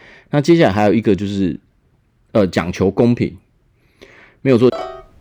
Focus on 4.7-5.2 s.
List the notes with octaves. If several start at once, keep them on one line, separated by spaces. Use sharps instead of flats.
F#4 G4 D#5 E5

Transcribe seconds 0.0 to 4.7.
那接下来还有一个就是，呃，讲求公平，没有错。